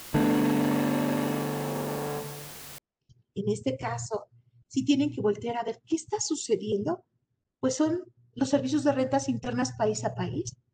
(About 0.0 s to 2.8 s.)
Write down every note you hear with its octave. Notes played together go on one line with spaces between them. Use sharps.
D3 A3 B3 D4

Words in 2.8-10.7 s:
en este caso, si tienen que voltear a ver qué está sucediendo, pues son los servicios de rentas internas país a país.